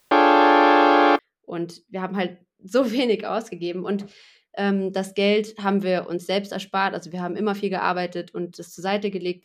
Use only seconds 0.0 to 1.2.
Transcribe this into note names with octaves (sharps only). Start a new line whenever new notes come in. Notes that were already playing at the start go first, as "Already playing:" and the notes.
D4 F4 G#4 A4 C#5 G5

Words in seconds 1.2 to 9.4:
Und wir haben halt so wenig ausgegeben und ähm, das Geld haben wir uns selbst erspart. Also wir haben immer viel gearbeitet und das zur Seite gelegt.